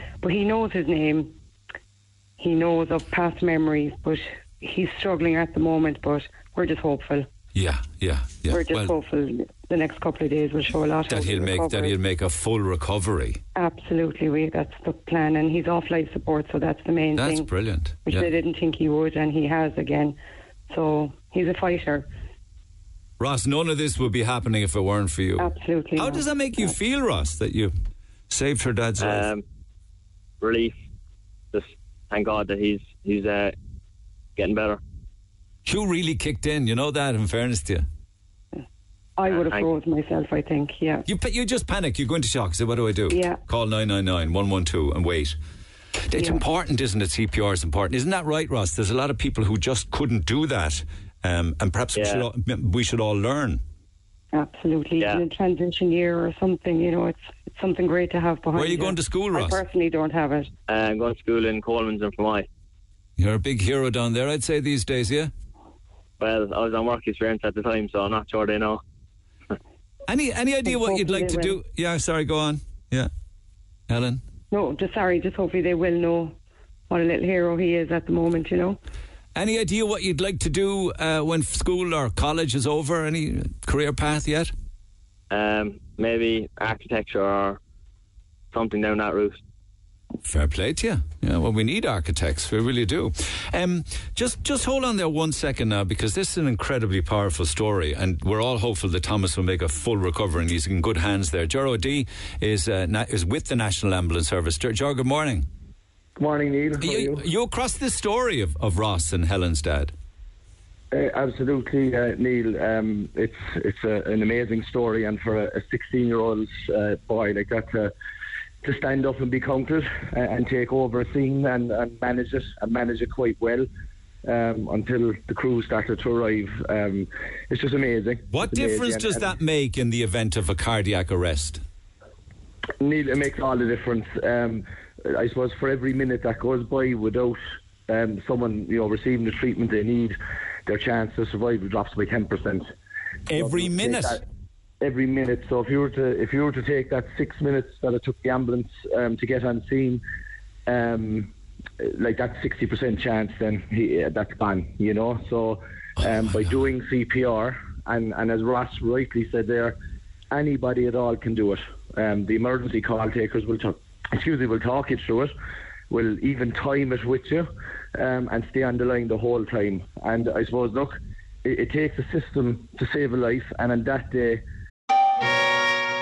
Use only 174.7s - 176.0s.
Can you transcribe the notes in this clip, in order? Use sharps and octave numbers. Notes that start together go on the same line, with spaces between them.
D5 G5 D#6
B2 A#4 C#5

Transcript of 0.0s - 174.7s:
But he knows his name. He knows of past memories, but he's struggling at the moment. But we're just hopeful. Yeah, yeah, yeah. We're just well, hopeful. The next couple of days will show a lot. that he'll he make that he'll make a full recovery. Absolutely, we that's the plan, and he's off life support, so that's the main That's thing. That's brilliant. Which Yeah. they didn't think he would, and he has again. So he's a fighter. Ross, none of this would be happening if it weren't for you. Absolutely. How not. does that make you feel, Ross, that you saved her dad's life? um, relief. Just thank God that he's he's uh, getting better. You really kicked in, you know that, in fairness to you. I would have I- froze myself. I think. Yeah. You, you just panic, you go into shock, say, what do I do? Yeah. Call 999 112 and wait. It's Yeah. important, isn't it? CPR is important. Isn't that right, Ross? There's a lot of people who just couldn't do that. Um, and perhaps we, should all, we should all learn. Absolutely. Yeah. In a transition year or something, you know, it's it's something great to have behind. Where are you you. going to school, Ross? I personally don't have it. Uh, I'm going to school in Colman's and Fermoy. You're a big hero down there, I'd say, these days, yeah? Well, I was on work experience at the time, so I'm not sure they know. Any any idea what you'd like to do? Yeah, sorry, go on. Yeah. Helen? No, just sorry. Just hopefully they will know what a little hero he is at the moment. You know. Any idea what you'd like to do uh, when school or college is over? Any career path yet? Um, maybe architecture or something down that route. Fair play to you. Yeah, well, we need architects. We really do. Um, just, just hold on there one second now, because this is an incredibly powerful story, and we're all hopeful that Thomas will make a full recovery, and he's in good hands there. Jor D is uh, na- is with the National Ambulance Service. Jor, good morning. Good morning, Neil. How are You, you? you across this story of, of Ross and Helen's dad. Uh, absolutely, uh, Neil. Um, it's it's a, an amazing story, and for a 16 year old uh, boy like that to, stand up and be counted uh, and take over a scene and, and manage it and manage it quite well um, until the crew started to arrive. Um, it's just amazing. What It's difference And- does and- that make in the event of a cardiac arrest? Neil, it makes all the difference. Um, I suppose for every minute that goes by without um, someone, you know, receiving the treatment they need, their chance of survival drops by ten percent. Every minute. Every minute. So if you were to if you were to take that six minutes that it took the ambulance um, to get on scene, um, like that sixty percent chance, then he, uh, that's gone. You know. So um, by doing CPR and and as Ross rightly said there, anybody at all can do it. Um, the emergency call takers will talk. Excuse me, will talk you through it. Will even time it with you, um, and stay on the line the whole time. And I suppose, look, it, it takes a system to save a life, and on that day,